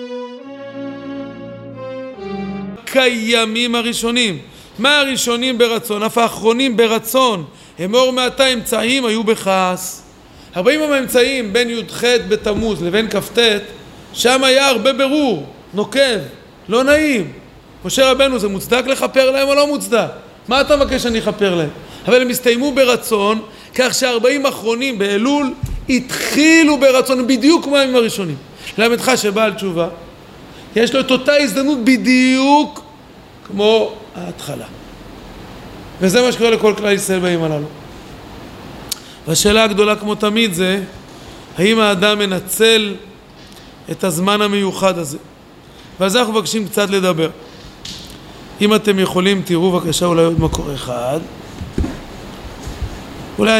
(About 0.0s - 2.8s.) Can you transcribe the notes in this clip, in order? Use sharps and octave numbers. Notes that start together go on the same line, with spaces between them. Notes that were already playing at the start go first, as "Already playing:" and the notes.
Already playing: B3 B4
A#1 A#2 F3 G#3 C#4 C#5
C4 C5
D2 D3 F3 G3 G#3 G4